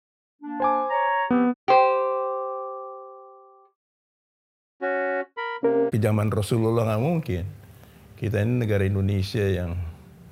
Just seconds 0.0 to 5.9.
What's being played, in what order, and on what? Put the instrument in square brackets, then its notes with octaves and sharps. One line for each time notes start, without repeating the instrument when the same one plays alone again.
[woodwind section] A#3 D4
[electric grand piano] C5 G#5 D6
[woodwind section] C#5 A#5
[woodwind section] F3 C4 G4 [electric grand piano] B3
[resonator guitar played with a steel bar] G4 C5
[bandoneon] C#4 F#4
A#4 B5
[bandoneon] C3 A#3 [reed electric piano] C#4 A#4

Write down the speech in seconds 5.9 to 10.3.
ke zaman Rasulullah nggak mungkin. Kita ini negara Indonesia yang